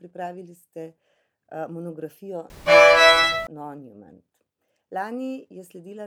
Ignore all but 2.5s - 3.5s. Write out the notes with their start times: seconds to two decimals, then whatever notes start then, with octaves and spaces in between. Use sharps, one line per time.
2.67 E3 D5
2.97 E5